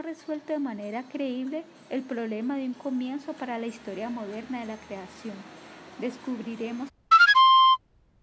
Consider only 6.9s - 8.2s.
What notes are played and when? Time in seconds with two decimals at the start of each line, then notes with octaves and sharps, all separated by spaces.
7.11 E6
7.19 F6
7.27 G#6
7.35 C6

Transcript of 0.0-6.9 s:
ha resuelto de manera creíble el problema de un comienzo para la historia moderna de la creación. ¿Descubriremos